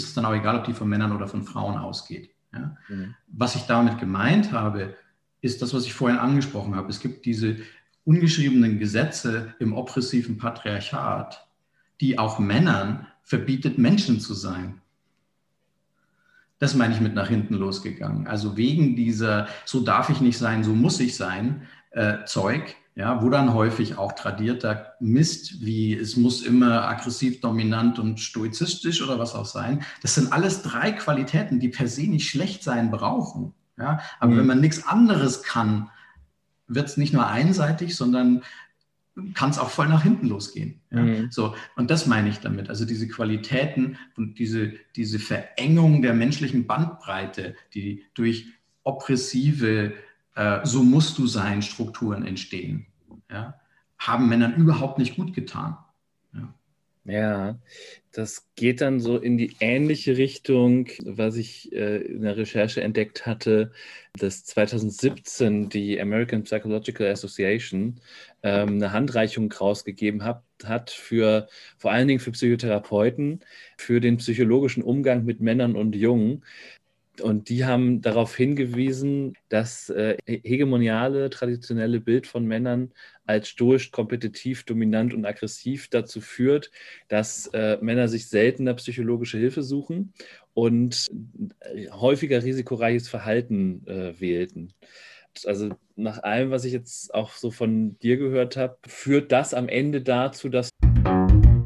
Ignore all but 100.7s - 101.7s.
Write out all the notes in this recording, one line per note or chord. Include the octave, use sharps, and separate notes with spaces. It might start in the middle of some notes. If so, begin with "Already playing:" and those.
A#2
F2
F#2
G#2
A#2